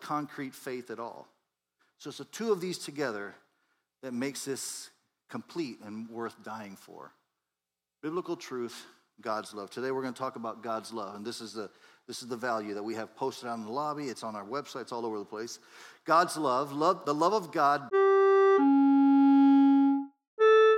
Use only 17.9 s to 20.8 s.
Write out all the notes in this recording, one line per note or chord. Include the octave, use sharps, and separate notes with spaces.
G4
C#4
A4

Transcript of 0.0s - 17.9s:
concrete faith at all. So it's the two of these together that makes this complete and worth dying for. Biblical truth, God's love. Today we're going to talk about God's love, and this is the this is the value that we have posted on the lobby. It's on our website. It's all over the place. God's love, love, the love of God